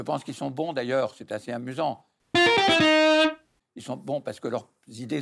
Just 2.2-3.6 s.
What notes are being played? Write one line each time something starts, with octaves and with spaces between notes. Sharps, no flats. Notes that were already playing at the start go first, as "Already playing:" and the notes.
F4
A#4
G4
E4
D#4